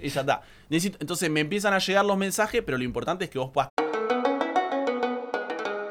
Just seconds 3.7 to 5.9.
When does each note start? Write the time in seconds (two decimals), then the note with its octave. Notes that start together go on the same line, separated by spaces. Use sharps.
3.78 D#3
3.93 A3
4.10 B3
4.25 C#4
4.41 E4
4.56 F#4
4.72 C#4
4.87 B3
5.03 B3
5.34 G#3
5.50 E3
5.59 A3
5.65 G#3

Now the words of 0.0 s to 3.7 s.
y ya está. Necesito, entonces me empiezan a llegar los mensajes, pero lo importante es que vos puedas